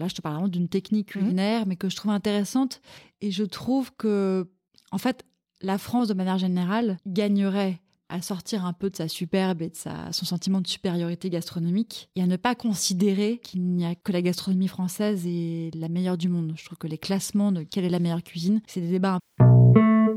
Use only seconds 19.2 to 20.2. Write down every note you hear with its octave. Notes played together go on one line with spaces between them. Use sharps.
B1
A3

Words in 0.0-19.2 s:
Là, je te parle vraiment d'une technique Mhm. culinaire, mais que je trouve intéressante. Et je trouve que, en fait, la France, de manière générale, gagnerait à sortir un peu de sa superbe et de sa, son sentiment de supériorité gastronomique et à ne pas considérer qu'il n'y a que la gastronomie française est la meilleure du monde. Je trouve que les classements de quelle est la meilleure cuisine, c'est des débats un